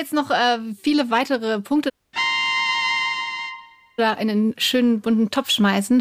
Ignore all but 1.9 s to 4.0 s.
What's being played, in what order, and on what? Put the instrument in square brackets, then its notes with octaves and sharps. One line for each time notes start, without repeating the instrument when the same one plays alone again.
[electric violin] A#5 C6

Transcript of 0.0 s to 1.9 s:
jetzt noch äh, viele weitere Punkte